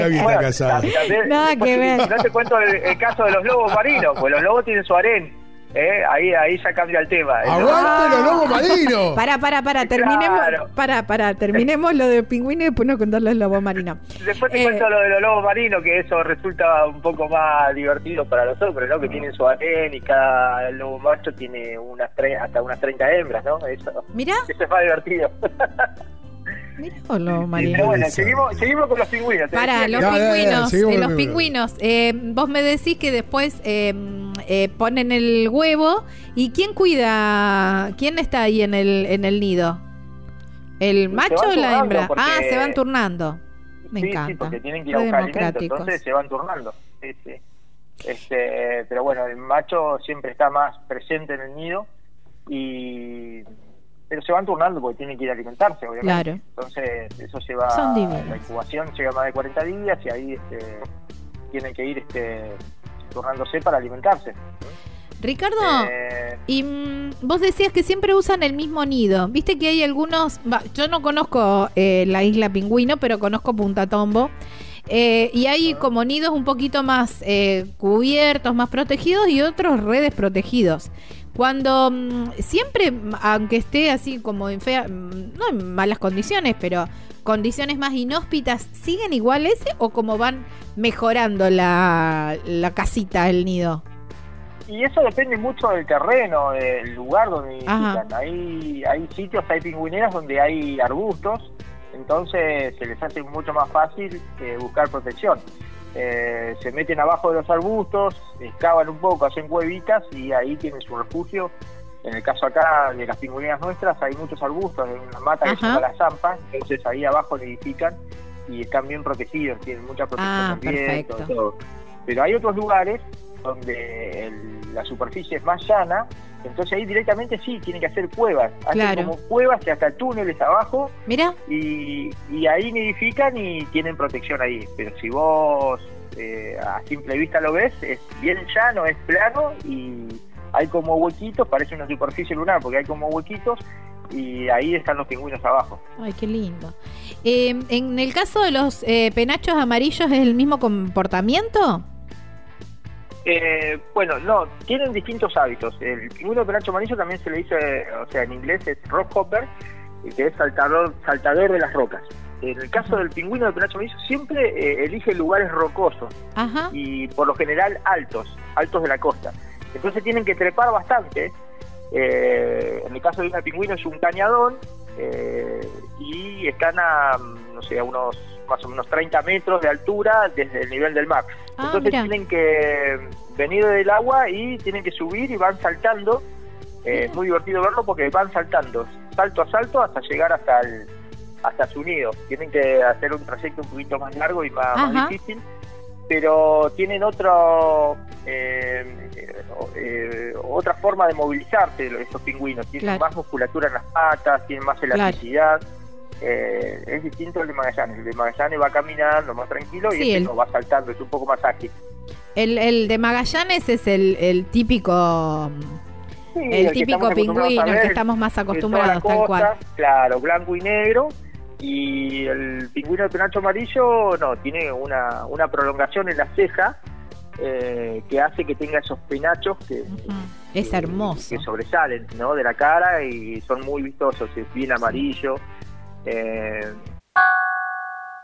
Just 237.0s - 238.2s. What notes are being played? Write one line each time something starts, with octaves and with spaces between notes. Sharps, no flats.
F#5 G5 C#6 D6 F#6 G#6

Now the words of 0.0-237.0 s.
Gaby está casada. Nada que ver. No te cuento el, el caso de los lobos marinos, pues los lobos tienen su harén. ¿Eh? Ahí, ahí ya cambia el tema. ¡Aguante los lobos marinos! Para, para, para, terminemos. Claro. Para, para, terminemos lo de pingüino y después nos contás los lobos marinos. Después te Eh, cuento lo de los lobos marinos, que eso resulta un poco más divertido para los hombres, ¿no? Que tienen su harén y cada lobo macho tiene unas tre- hasta unas 30 hembras, ¿no? Eso, Mirá, eso es más divertido. mirá los lobos Pero marinos. bueno, seguimos, seguimos con los pingüinos. Para, decía los Ya, ya, ya, pingüinos, eh, los los pingüinos. eh, vos me decís que después eh, ponen el huevo. ¿Y quién cuida? ¿Quién está ahí en el, en el nido? ¿El macho o la hembra? porque- Ah, se van turnando. Me sí, Sí, encanta. porque tienen que ir a buscar alimento, entonces se van turnando. Sí, sí. Este, pero bueno, el macho siempre está más presente en el nido y pero se van turnando porque tienen que ir a alimentarse, obviamente. Claro. Entonces, eso lleva Son la incubación llega más de 40 días y ahí este, tienen que ir este turnándose para alimentarse. Ricardo, Eh, y mm, vos decías que siempre usan el mismo nido. Viste que hay algunos. yo no conozco eh, la isla Pingüino, pero conozco Punta Tombo. Eh, y hay como nidos un poquito más eh, cubiertos, más protegidos y otros redes protegidos. Cuando mm, siempre, aunque esté así como en fea, mm, no en malas condiciones, pero condiciones más inhóspitas, ¿siguen igual ese o como van mejorando la, la casita, el nido? Y eso depende mucho del terreno, del lugar donde visitan. Hay, hay sitios, hay pingüineras donde hay arbustos, entonces se les hace mucho más fácil eh, buscar protección. Eh, se meten abajo de los arbustos, excavan un poco, hacen huevitas y ahí tienen su refugio. En el caso acá de las pingüineras nuestras hay muchos arbustos, hay una mata que se llama la zampa, entonces ahí abajo nidifican y están bien protegidos, tienen mucha protección Ah, del viento, todo. Pero hay otros lugares donde el- la superficie es más llana, entonces ahí directamente sí, tienen que hacer cuevas. Hacen Claro. como cuevas y hasta túneles abajo Mira, y, y ahí nidifican y tienen protección ahí. Pero si vos eh, a simple vista lo ves, es bien llano, es plano y hay como huequitos, parece una superficie lunar porque hay como huequitos y ahí están los pingüinos abajo. Ay, qué lindo. Eh, en el caso de los eh, penachos amarillos, ¿es el mismo comportamiento? Eh, bueno, no, tienen distintos hábitos. El pingüino penacho amarillo también se le dice, o sea, en inglés es rockhopper, y que es saltador, saltador de las rocas. En el caso del pingüino de penacho amarillo siempre eh, elige lugares rocosos Ajá. y por lo general altos, altos de la costa. Entonces tienen que trepar bastante. Eh, en el caso de un pingüino es un cañadón eh, y están a, mm, no sé, a unos más o menos 30 metros de altura desde el nivel del mar. Ah, Entonces mira. tienen que venir del agua y tienen que subir y van saltando. Eh, es muy divertido verlo porque van saltando. salto a salto hasta llegar hasta el hasta su nido. Tienen que hacer un trayecto un poquito más largo y más, más difícil, pero tienen otro otra forma de movilizarse estos pingüinos. Tienen Claro. más musculatura en las patas, tienen más Claro. elasticidad. Eh, es distinto al de Magallanes. El de Magallanes va caminando más tranquilo y Sí, este el- no va saltando, es un poco más ágil. El, el de Magallanes es el, el típico Sí, el típico pingüino, a el ver, que estamos más acostumbrados, tal costa, cual. Claro, blanco y negro. Y el pingüino de penacho amarillo, no, tiene una, una prolongación en la ceja eh, que hace que tenga esos penachos que. Es que- hermoso. que sobresalen ¿no? de la cara y son muy vistosos, es bien amarillo. Eh,